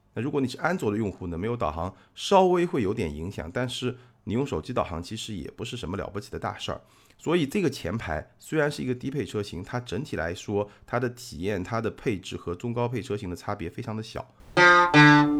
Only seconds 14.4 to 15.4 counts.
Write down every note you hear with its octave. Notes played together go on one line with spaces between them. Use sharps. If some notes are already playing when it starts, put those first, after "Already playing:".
F3
D3